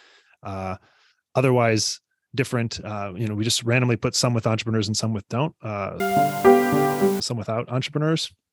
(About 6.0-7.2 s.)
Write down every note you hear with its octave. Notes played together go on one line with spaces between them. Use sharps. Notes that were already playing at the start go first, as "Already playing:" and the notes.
Already playing: G3 F5
D3
B3 G4
D3
G3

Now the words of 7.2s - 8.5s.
some without entrepreneurs.